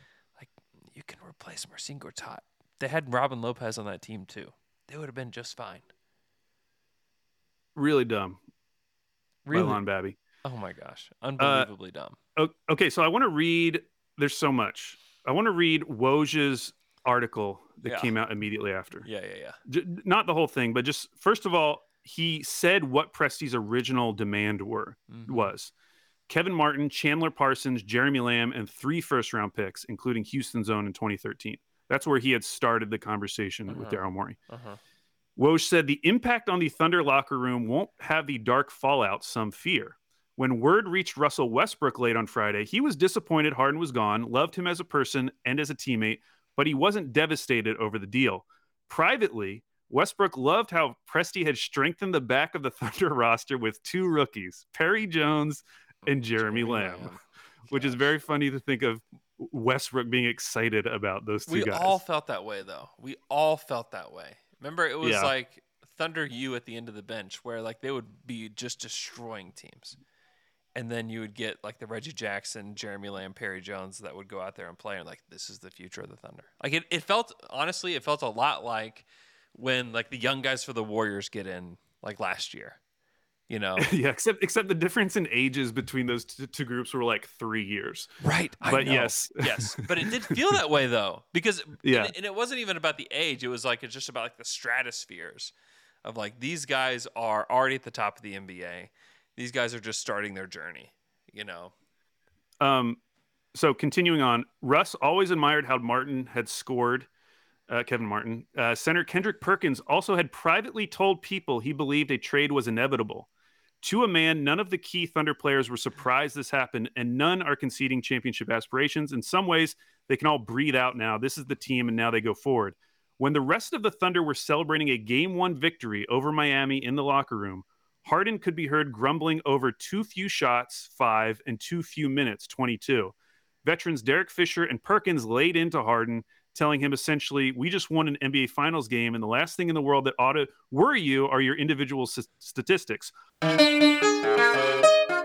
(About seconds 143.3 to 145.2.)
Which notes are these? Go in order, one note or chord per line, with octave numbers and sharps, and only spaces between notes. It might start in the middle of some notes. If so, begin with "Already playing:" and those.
D#3
D4
D4
G#4
A2
A#3
C3
D#5
F4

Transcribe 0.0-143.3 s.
like you can replace Marcin Gortat. They had Robin Lopez on that team too. They would have been just fine. Really dumb. Really? By Lon Babby. Oh my gosh, uh, unbelievably dumb. Okay, so I want to read. There's so much. I want to read Woj's article that Yeah. came out immediately after. Yeah, yeah, yeah. Not the whole thing, but just first of all, he said what Presti's original demand were mm-hmm. was Kevin Martin, Chandler Parsons, Jeremy Lamb, and three first round picks, including Houston's own in 2013. That's where he had started the conversation with Daryl Morey. Uh-huh. Woj said the impact on the Thunder locker room won't have the dark fallout some fear. When word reached Russell Westbrook late on Friday, he was disappointed Harden was gone, loved him as a person and as a teammate, but he wasn't devastated over the deal. Privately, Westbrook loved how Presti had strengthened the back of the Thunder roster with two rookies, Perry Jones and Jeremy Lamb, which is very funny to think of Westbrook being excited about those two We guys. all felt that way though. We all felt that way. Remember, it was Yeah. like Thunder U at the end of the bench, where like they would be just destroying teams, and then you would get like the Reggie Jackson, Jeremy Lamb, Perry Jones that would go out there and play, and like this is the future of the Thunder. Like it, it felt honestly, it felt a lot like when like the young guys for the Warriors get in like last year. You know, yeah, except except the difference in ages between those t- two groups were like three years. Right. But yes. yes. But it did feel that way though, because Yeah. and, it, and it wasn't even about the age. It was like it's just about like the stratospheres of like these guys are already at the top of the NBA. These guys are just starting their journey. You know. Um, so continuing on, Russ always admired how Martin had scored. Uh, Kevin Martin, uh, Center Kendrick Perkins also had privately told people he believed a trade was inevitable. To a man, none of the key Thunder players were surprised this happened, and none are conceding championship aspirations. In some ways, they can all breathe out now. This is the team, and now they go forward. When the rest of the Thunder were celebrating a game one victory over Miami in the locker room, Harden could be heard grumbling over too few shots, five, and too few minutes, 22. Veterans Derek Fisher and Perkins laid into Harden, telling him essentially, We just won an NBA Finals game, and the last thing in the world that ought to worry you are your individual s- statistics.